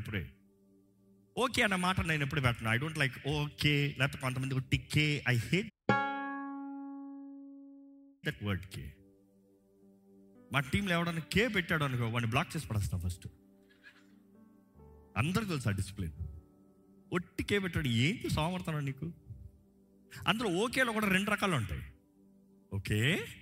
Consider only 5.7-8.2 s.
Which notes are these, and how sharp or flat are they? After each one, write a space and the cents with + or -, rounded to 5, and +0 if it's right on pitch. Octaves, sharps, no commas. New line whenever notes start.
C#4 +0 C#5 +0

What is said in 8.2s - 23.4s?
that word K. మా టీంలో ఎవడన్నా కే పెట్టాడు అనుకో వాడిని బ్లాక్ చేసి పడేస్తాం ఫస్ట్ అందరికి తెలుసు ఆ డిసిప్లిన్ ఒట్టి కే పెట్టాడు ఏంటి సోమర్థనం నీకు? అందులో ఓకేలో కూడా రెండు రకాలు ఉంటాయి. ఓకే